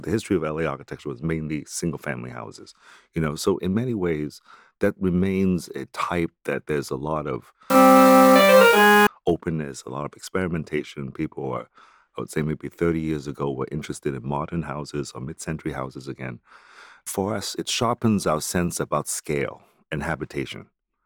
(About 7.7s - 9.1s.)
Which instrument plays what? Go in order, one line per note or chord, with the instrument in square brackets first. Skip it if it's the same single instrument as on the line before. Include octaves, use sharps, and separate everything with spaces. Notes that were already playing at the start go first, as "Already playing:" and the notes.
Already playing: [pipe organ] G3 [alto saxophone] C4
[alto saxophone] D5
C5
A#4
[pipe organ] G#3 [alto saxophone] G#4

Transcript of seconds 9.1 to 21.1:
openness, a lot of experimentation. People are, Say maybe 30 years ago, were interested in modern houses or mid century houses again. For us, it sharpens our sense about scale and habitation.